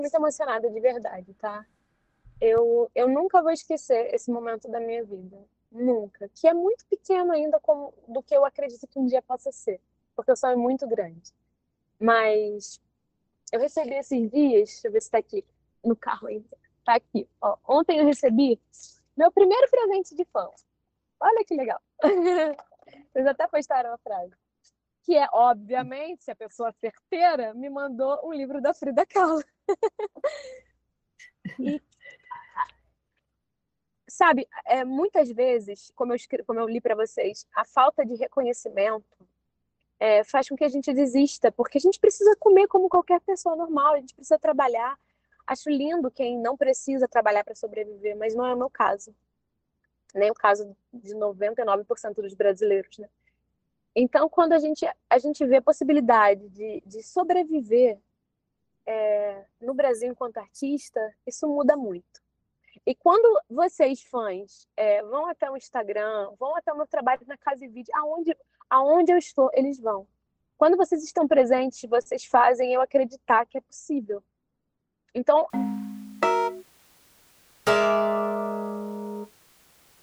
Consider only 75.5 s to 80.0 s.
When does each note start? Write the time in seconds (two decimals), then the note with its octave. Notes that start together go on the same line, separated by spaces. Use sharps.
75.53 G#3 C4
76.23 F#4 A#4 E5
77.67 G#3 A#4 D5 E5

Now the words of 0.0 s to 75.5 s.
muito emocionada, de verdade, tá? Eu, eu nunca vou esquecer esse momento da minha vida. Nunca. Que é muito pequeno ainda como, do que eu acredito que um dia possa ser. Porque o sonho é muito grande. Mas eu recebi esses dias, deixa eu ver se tá aqui no carro ainda. Tá aqui. Ó, ontem eu recebi meu primeiro presente de fã. Olha que legal. Vocês até postaram a frase. Que é, obviamente, a pessoa certeira me mandou um livro da Frida Kahlo. e, sabe, é, muitas vezes, como eu, como eu li para vocês, a falta de reconhecimento é, faz com que a gente desista, porque a gente precisa comer como qualquer pessoa normal, a gente precisa trabalhar. Acho lindo quem não precisa trabalhar para sobreviver, mas não é o meu caso nem o caso de 99% dos brasileiros, né? Então, quando a gente, a gente vê a possibilidade de, de sobreviver é, no Brasil, enquanto artista, isso muda muito. E quando vocês, fãs, é, vão até o Instagram, vão até o meu trabalho na casa e vídeo, aonde, aonde eu estou, eles vão. Quando vocês estão presentes, vocês fazem eu acreditar que é possível. Então,